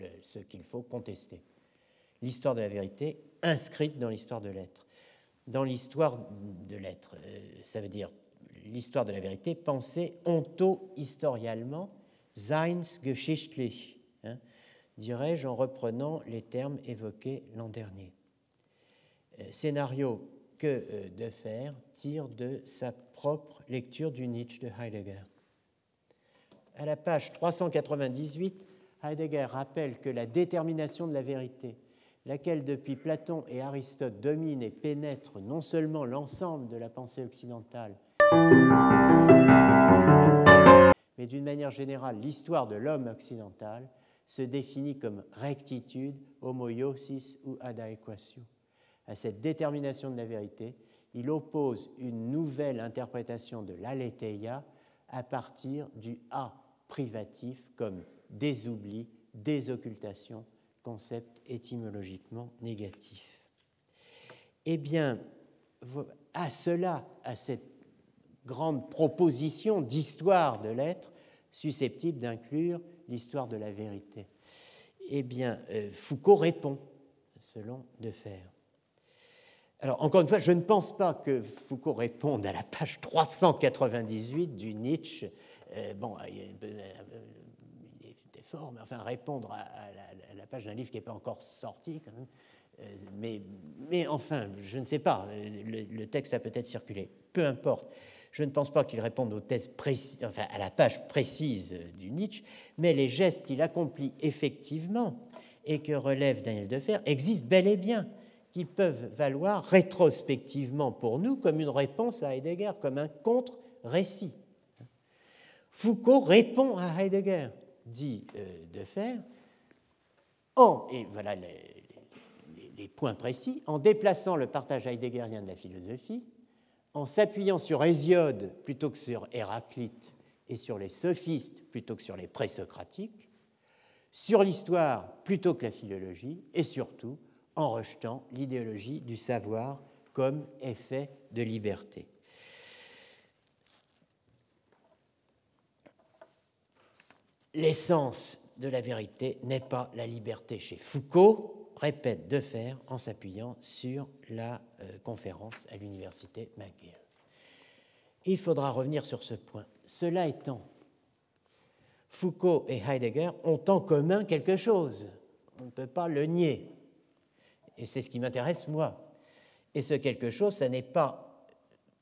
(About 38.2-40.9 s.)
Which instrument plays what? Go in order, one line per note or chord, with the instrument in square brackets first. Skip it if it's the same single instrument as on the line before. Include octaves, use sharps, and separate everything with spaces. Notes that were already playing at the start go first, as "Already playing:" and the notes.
Already playing: [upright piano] D5
E3
C3
C2
C2
E3
C3 E5
C2
C2
F#2
D3
D3
F#2 D5
F#2 C5